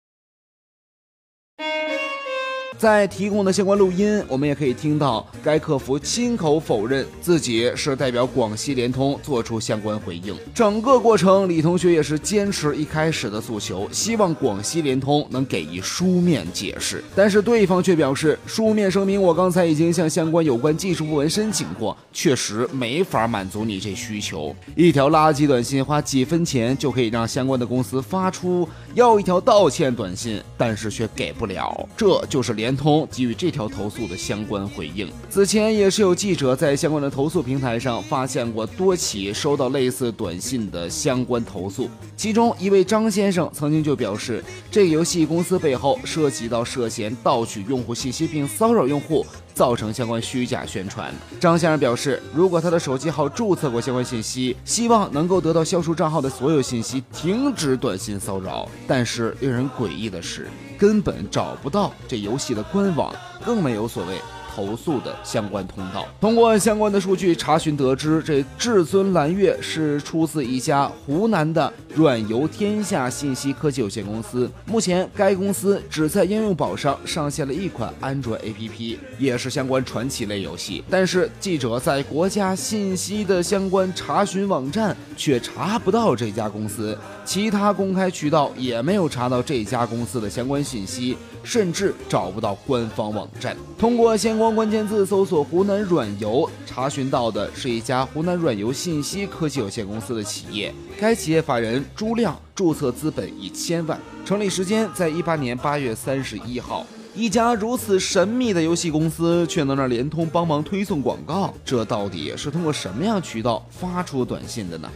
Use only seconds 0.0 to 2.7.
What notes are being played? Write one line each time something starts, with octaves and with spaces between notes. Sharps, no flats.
D#4
C#5
C5